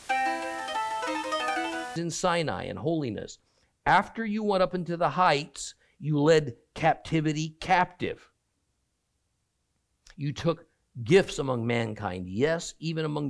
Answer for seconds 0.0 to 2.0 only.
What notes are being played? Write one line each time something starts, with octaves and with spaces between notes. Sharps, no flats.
C4 G5
E4
C4
A4
D#5
A4 E5
A4
B4
D#4 C5
A4
D#4 C5
D#5
B3 A5
G5
E4 F#5
A4
B3 B4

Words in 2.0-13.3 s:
in Sinai in holiness. After you went up into the heights, you led captivity captive. You took gifts among mankind, yes, even among